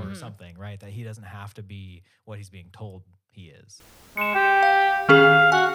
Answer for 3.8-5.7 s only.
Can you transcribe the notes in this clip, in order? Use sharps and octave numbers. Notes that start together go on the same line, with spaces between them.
G#3 C#7 E7
G4
F5
D#3 C#4 G#4 F5
F#4 G#5